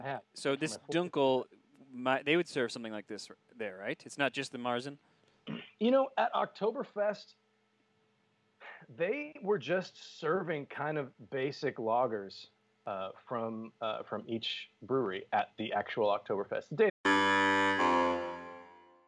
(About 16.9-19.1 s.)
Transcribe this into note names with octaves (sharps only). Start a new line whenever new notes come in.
G2
F2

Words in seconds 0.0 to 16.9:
I have. so this Dunkel, my, they would serve something like this there, right? It's not just the Marzen. You know, at Oktoberfest, they were just serving kind of basic lagers uh, from uh, from each brewery at the actual Oktoberfest. The day